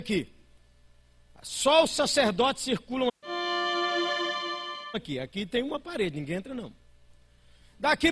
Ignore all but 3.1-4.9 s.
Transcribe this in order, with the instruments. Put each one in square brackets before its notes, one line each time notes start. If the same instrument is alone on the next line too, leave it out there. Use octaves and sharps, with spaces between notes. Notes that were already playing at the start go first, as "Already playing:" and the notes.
[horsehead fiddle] F4 [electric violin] D5 C6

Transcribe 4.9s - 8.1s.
aqui. Aqui tem uma parede, ninguém entra não. Daqui